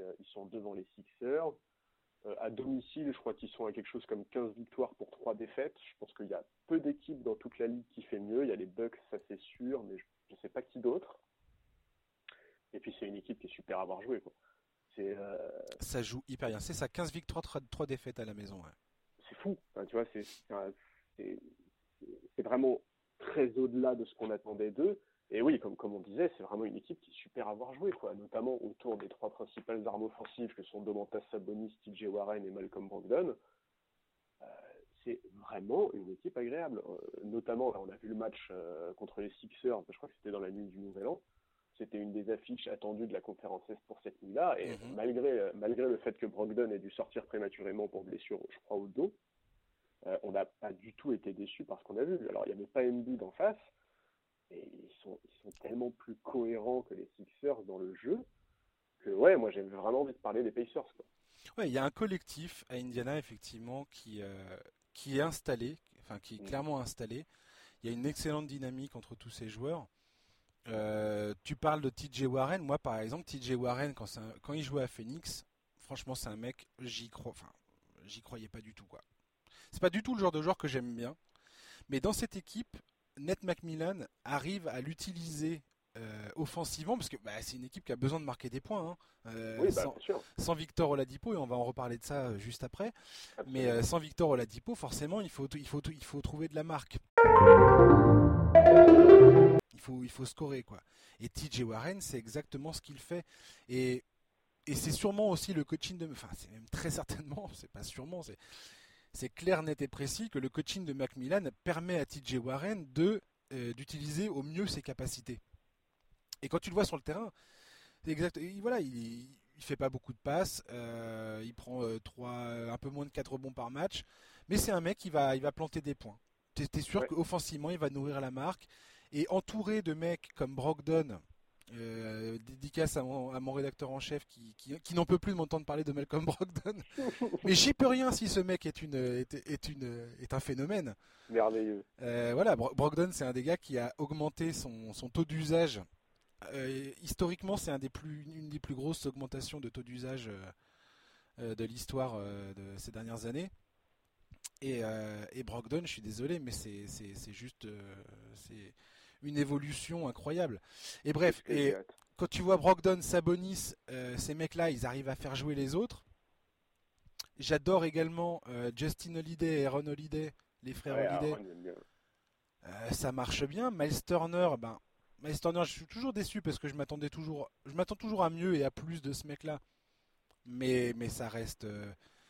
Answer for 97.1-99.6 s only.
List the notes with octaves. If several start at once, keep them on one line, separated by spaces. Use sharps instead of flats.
A#4
G1 A4
C5
G2
A#4
C2 G4
G4
C2
F4
A1 D4
A1
E2
E2
E2 E4
F4
E2
F4
E2 E4
F4
E2
G4
C3
E3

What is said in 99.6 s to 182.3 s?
Il faut, il faut scorer. Quoi. Et TJ Warren, c'est exactement ce qu'il fait. Et, et c'est sûrement aussi le coaching de... Enfin, c'est même très certainement, c'est pas sûrement, c'est... C'est clair, net et précis que le coaching de Macmillan permet à TJ Warren de d'utiliser au mieux ses capacités. Et quand tu le vois sur le terrain, exact. voilà, il, il fait pas beaucoup de passes, euh, il prend euh, un peu moins de 4 rebonds par match, mais c'est un mec qui va, il va planter des points. Tu es, sûr qu'offensivement, il va nourrir la marque. Et entouré de mecs comme Brogdon, euh, dédicace à mon, rédacteur en chef qui, qui, n'en peut plus de m'entendre parler de Malcolm Brogdon. Mais j'y peux rien si ce mec est, une, est, une, est un phénomène. Merveilleux. voilà, Brogdon, c'est un des gars qui a augmenté son, son taux d'usage euh, historiquement, c'est un des plus, une des plus grosses augmentations de taux d'usage euh, euh, de l'histoire de ces dernières années. Et, et, Brogdon, je suis désolé, mais c'est juste c'est une évolution incroyable. Et bref, et quand tu vois Brogdon, Sabonis, ces mecs-là, ils arrivent à faire jouer les autres. J'adore également Justin Holiday et Aaron Holiday, les frères Holiday. ça marche bien. Miles Turner, ben, Miles je suis toujours déçu parce que je m'attendais toujours, je m'attends toujours à mieux et à plus de ce mec-là. Mais, mais ça reste, euh,